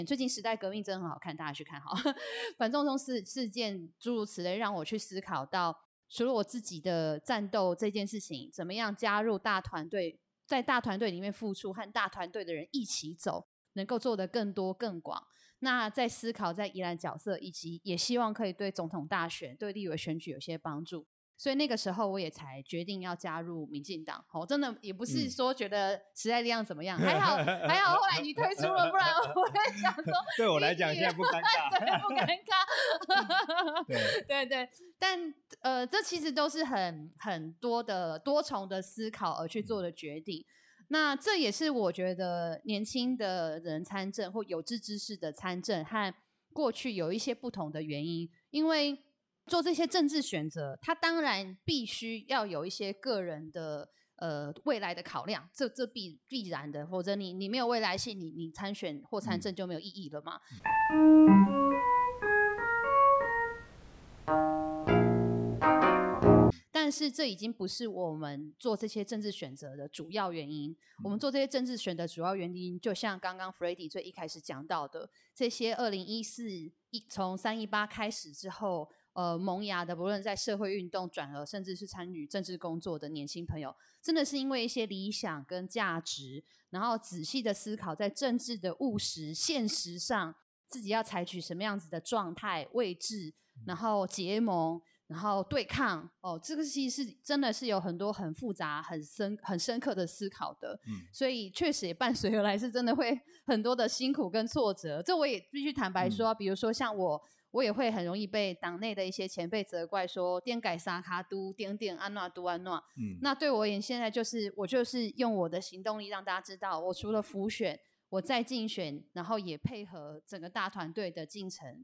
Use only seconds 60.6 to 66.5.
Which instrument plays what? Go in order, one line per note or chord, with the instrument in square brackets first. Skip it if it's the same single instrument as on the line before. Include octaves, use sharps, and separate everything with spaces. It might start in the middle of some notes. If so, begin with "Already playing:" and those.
[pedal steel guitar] A5
D#4
G3
C#4
B4
G#4
A#4
C#5
A#4
[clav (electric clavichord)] D#3
A#1 E4 F5
D#3 C4 D#4
F#3 C4 D#4 F4 F#4 D5
A#1 D#2 G#2